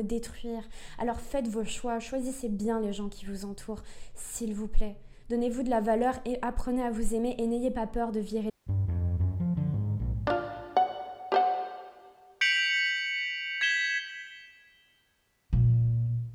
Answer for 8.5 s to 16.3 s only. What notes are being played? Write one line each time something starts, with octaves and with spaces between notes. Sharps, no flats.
G2
F2
F#2
F3
D3
G#2
A#1
D4 F4
F#5
G4 C5 F#5
G6 B6 C#7 D7 F7 F#7
G#6 B6 E7 G7
A#2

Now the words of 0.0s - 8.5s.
détruire. Alors faites vos choix, choisissez bien les gens qui vous entourent, s'il vous plaît. Donnez-vous de la valeur et apprenez à vous aimer et n'ayez pas peur de virer